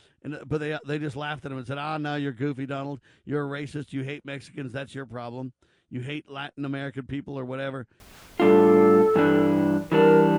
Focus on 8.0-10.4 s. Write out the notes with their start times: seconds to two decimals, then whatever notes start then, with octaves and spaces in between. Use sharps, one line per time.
8.40 A2 G3 D4 F4 A4
9.15 G2 E3 G3 D4
9.91 E3 G3 D4 A#4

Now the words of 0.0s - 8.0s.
And but they they just laughed at him and said, "Ah, now you're goofy, Donald. You're a racist. You hate Mexicans. That's your problem. You hate Latin American people or whatever.